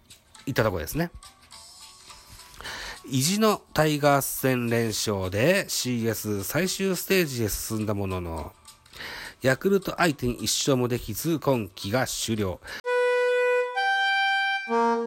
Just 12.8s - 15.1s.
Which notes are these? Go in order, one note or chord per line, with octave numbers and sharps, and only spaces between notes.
B4
G5
A#3